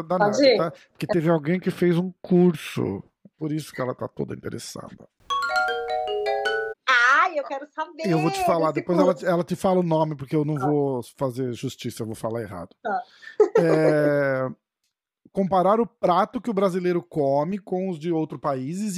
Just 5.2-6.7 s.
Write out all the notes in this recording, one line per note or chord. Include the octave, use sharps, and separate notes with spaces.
B4 C#6
F6
D#5 F#5
F6
A#4 G6
D#5 F#5
G#4
C#5 E5 G5
A4 F#6